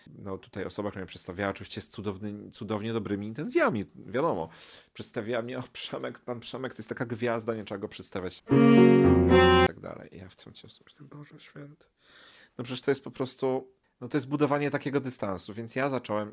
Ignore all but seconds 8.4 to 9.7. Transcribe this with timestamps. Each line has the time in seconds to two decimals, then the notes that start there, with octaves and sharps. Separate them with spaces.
8.50 C#3 A#3
8.77 F#3
9.04 F2
9.30 F#3 C4